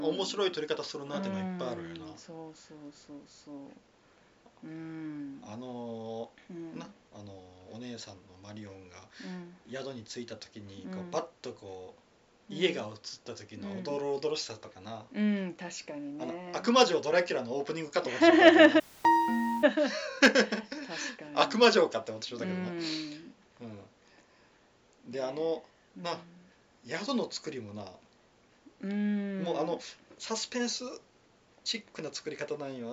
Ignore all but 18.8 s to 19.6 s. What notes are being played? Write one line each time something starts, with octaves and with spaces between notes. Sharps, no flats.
E4 A#5
A#3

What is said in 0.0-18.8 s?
ん、面白い撮り方するなってのがいっぱいあるよな、うん。そうそうそうそう。うんあのうん。なあのお姉さんのマリオンがうん。宿に着いた時にこううん。バッとこう家が映った時のおどろおどろしさとかな、うん確かにあのね悪魔城ドラキュラのオープニングかと思ってたけど。